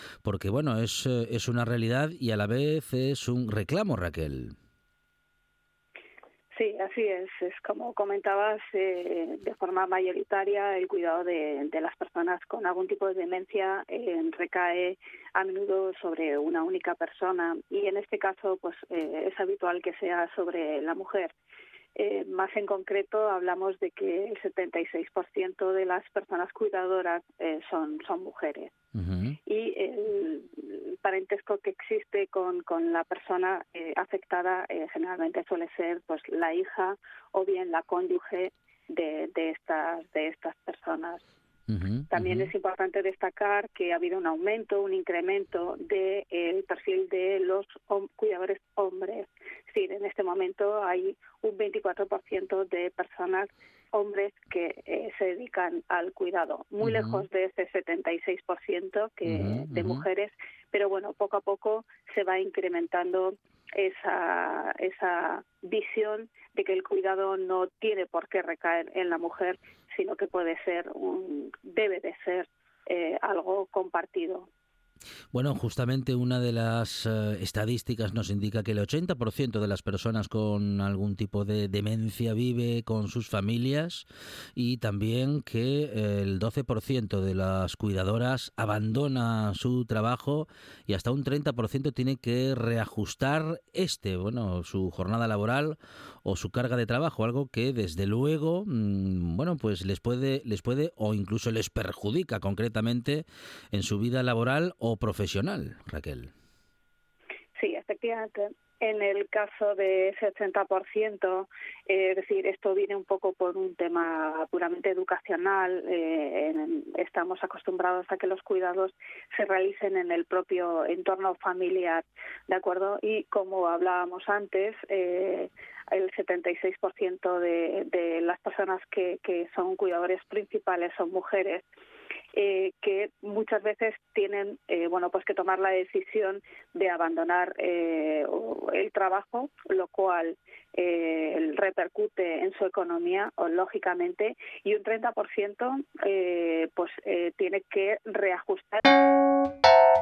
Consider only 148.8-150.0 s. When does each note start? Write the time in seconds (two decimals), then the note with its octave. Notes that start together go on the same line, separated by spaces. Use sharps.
148.85 C#4 C#5 F#5
149.64 C5 E5 F#5 A5 A#5